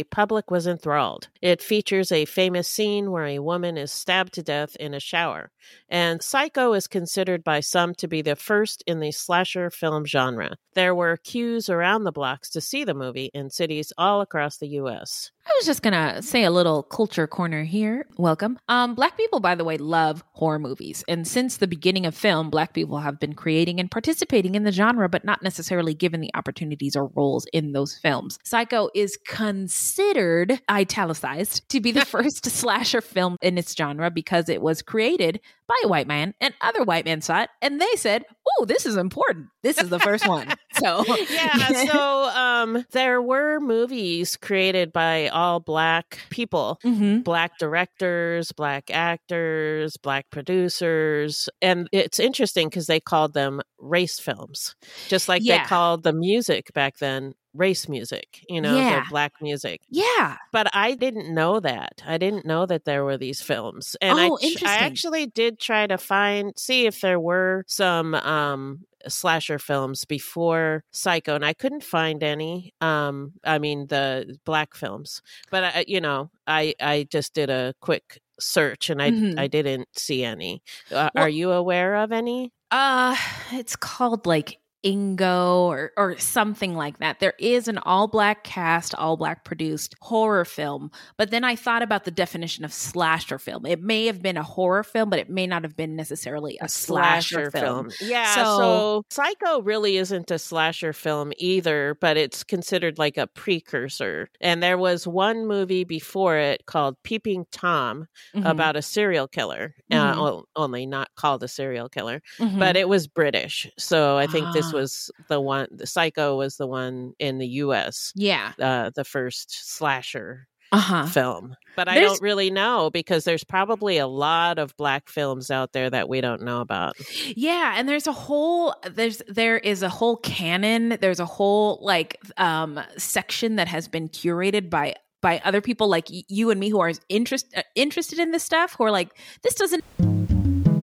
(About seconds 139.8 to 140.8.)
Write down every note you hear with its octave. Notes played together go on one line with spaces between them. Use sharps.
G#2 F3
D2 G2 F#3
F2 C#4
D3 E3 G#3